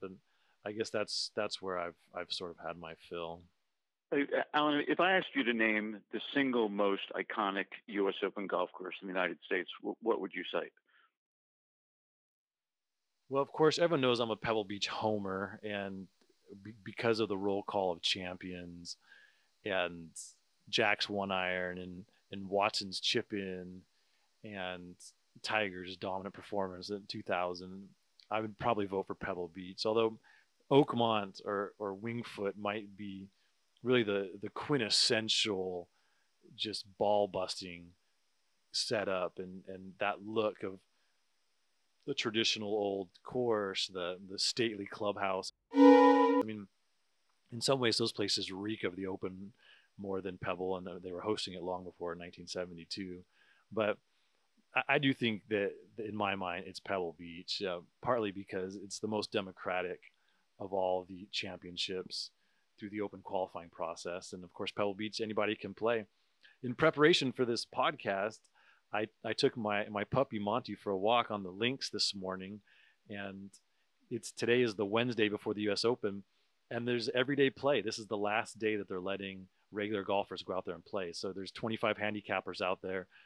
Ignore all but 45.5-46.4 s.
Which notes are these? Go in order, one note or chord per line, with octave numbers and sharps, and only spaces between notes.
C#4 A#4 B4